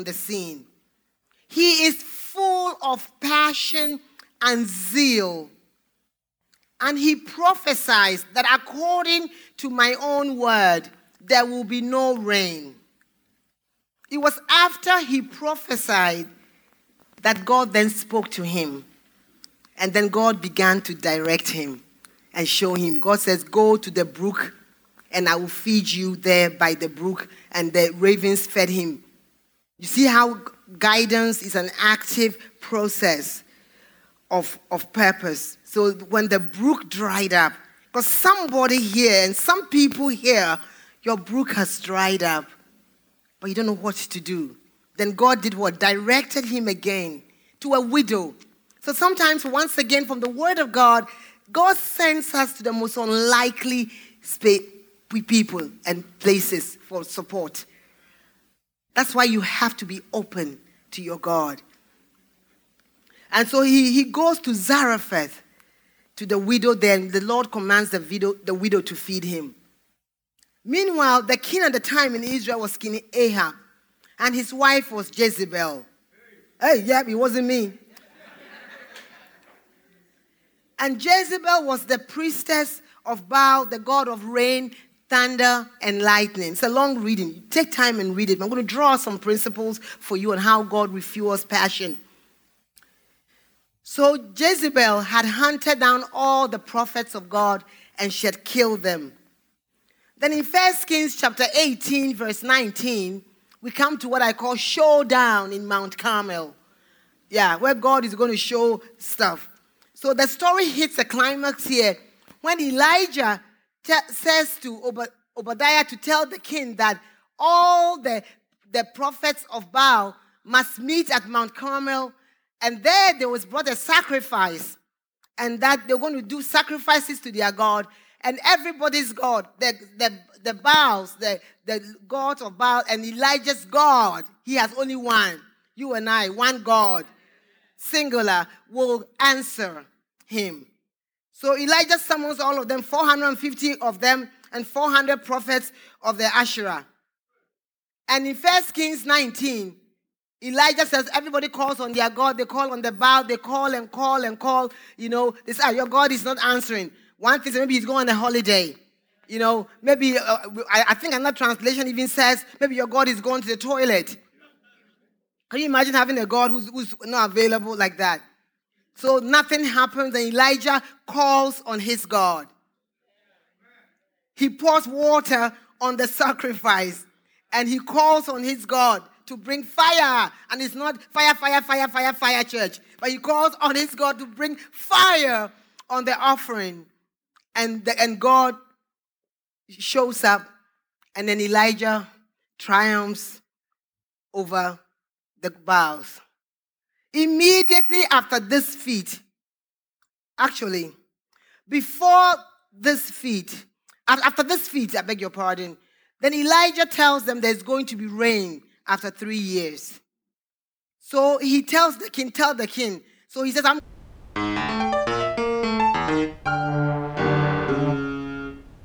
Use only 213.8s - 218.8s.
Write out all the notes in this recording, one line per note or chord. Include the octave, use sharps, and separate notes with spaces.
G#2
D2
A3
G5
D5
A#2
E5
A#3
A3
A5
E2
D#3
D3 G5 F6
F#1 D#2
C#3